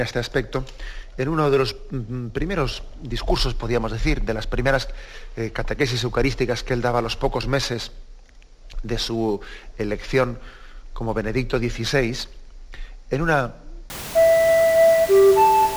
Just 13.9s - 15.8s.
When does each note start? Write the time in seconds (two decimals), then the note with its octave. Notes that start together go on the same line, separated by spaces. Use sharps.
14.15 E5
15.09 G4
15.36 A5